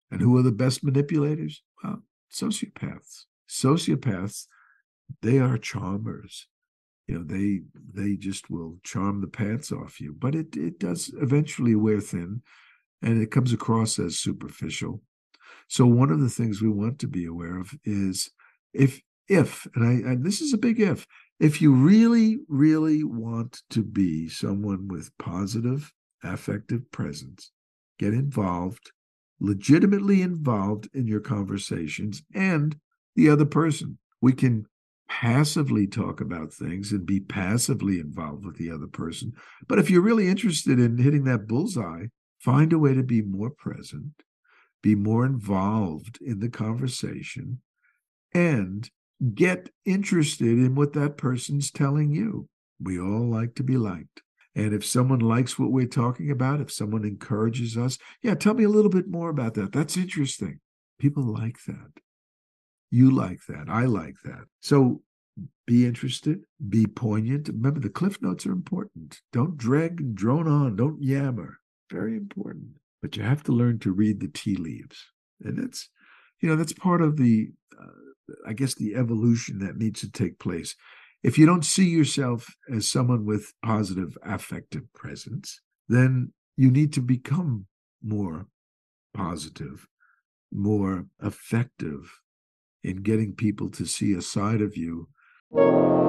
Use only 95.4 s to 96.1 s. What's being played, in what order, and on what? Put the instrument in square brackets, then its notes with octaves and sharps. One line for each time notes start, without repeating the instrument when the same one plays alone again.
[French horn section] F2 C3 D#3 A#3 A#4 C#5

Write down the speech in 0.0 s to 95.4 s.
And who are the best manipulators? Well sociopaths. Sociopaths they are charmers. You know they they just will charm the pants off you but it it does eventually wear thin and it comes across as superficial. So one of the things we want to be aware of is if if and i and this is a big if if you really really want to be someone with positive affective presence get involved legitimately involved in your conversations and the other person we can passively talk about things and be passively involved with the other person. But if you're really interested in hitting that bullseye, find a way to be more present, be more involved in the conversation, and get interested in what that person's telling you. We all like to be liked. And if someone likes what we're talking about, if someone encourages us, yeah, tell me a little bit more about that. That's interesting. People like that. You like that. I like that. So be interested, be poignant. Remember, the cliff notes are important. Don't drag and drone on, don't yammer. Very important. But you have to learn to read the tea leaves. And that's, you know, that's part of the, uh, I guess, the evolution that needs to take place. If you don't see yourself as someone with positive affective presence, then you need to become more positive, more effective in getting people to see a side of you